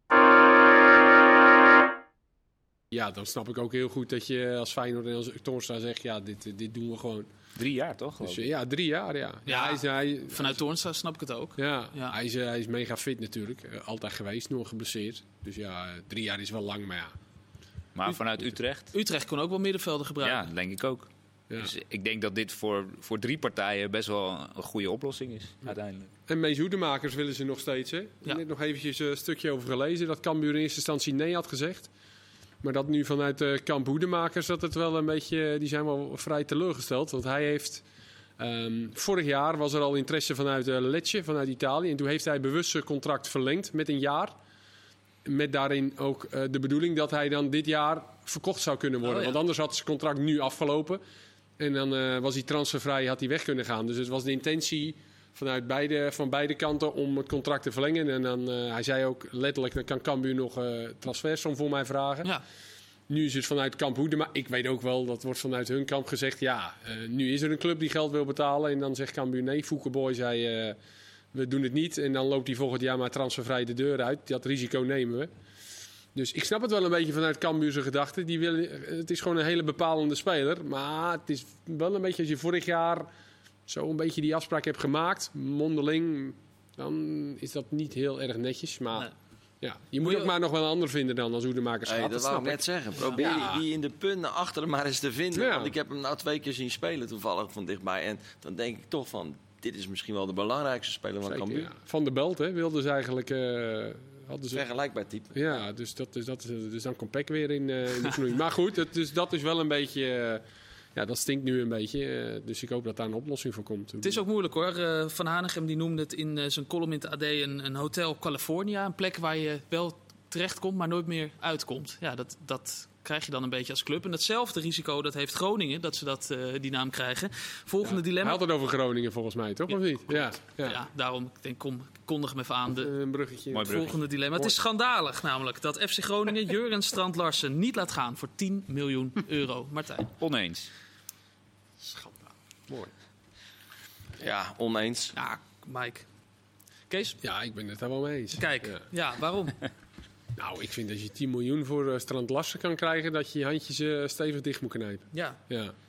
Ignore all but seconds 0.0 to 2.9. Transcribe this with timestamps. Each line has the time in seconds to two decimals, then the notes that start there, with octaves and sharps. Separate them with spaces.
0.11 C4 D#4 F4 A#4 C#5 D5